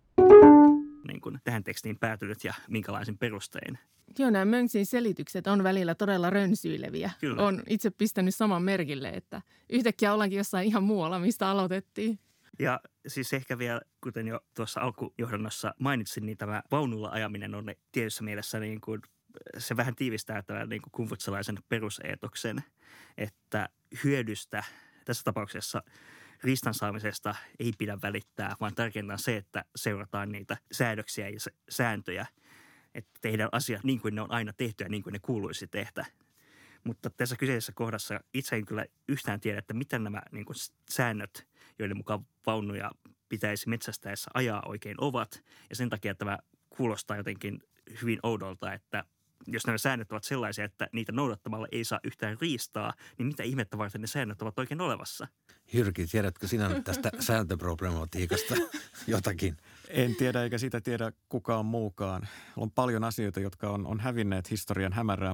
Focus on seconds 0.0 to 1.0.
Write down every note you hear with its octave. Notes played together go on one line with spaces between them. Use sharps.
F#4
G#4
D4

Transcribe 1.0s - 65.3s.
niin kuin tähän tekstiin päätynyt ja minkälaisin perustein. Joo, nämä Mönksin selitykset on välillä todella rönsyileviä. Kyllä. On itse pistänyt saman merkille, että yhtäkkiä ollaankin jossain ihan muualla, mistä aloitettiin. Ja siis ehkä vielä, kuten jo tuossa alkujohdannossa mainitsin, niin tämä vaunulla ajaminen on tietyssä mielessä niin kuin se vähän tiivistää tämän niin kumfutsalaisen peruseetoksen, että hyödystä tässä tapauksessa ristan saamisesta ei pidä välittää, vaan tärkeintä on se, että seurataan niitä säädöksiä ja sääntöjä, että tehdään asiat niin kuin ne on aina tehty ja niin kuin ne kuuluisi tehdä. Mutta tässä kyseisessä kohdassa itse en kyllä yhtään tiedä, että mitä nämä niin kuin säännöt, joiden mukaan vaunuja pitäisi metsästäessä ajaa oikein ovat. Ja sen takia tämä kuulostaa jotenkin hyvin oudolta, että jos nämä säännöt ovat sellaisia, että niitä noudattamalla ei saa yhtään riistaa, niin mitä ihmettä varten ne säännöt ovat oikein olevassa? Jyrki, tiedätkö sinä tästä sääntöproblematiikasta jotakin? En tiedä eikä sitä tiedä kukaan muukaan. On paljon asioita, jotka on, on hävinneet historian hämärää,